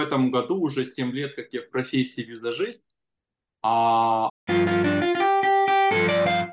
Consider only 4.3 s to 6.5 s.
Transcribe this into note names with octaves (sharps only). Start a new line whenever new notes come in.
G2 F3 F4
F4
D4
F4
F4
G4
G4
G4
G2 F3 A4
D5
F5